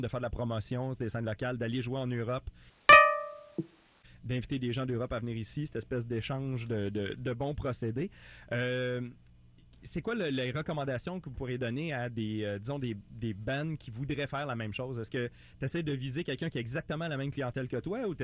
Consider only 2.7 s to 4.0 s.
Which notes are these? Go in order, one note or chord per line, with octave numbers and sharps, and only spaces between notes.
D5 D#5